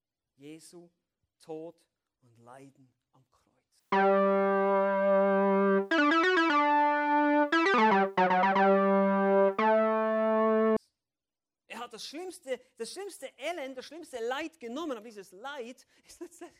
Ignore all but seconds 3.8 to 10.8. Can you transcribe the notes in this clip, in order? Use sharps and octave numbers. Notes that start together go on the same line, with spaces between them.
G3
E4
D4
E4
F#4
E4
D4
E4
G4
B3
A3
G3
F#3
F#3
G3
G3
A3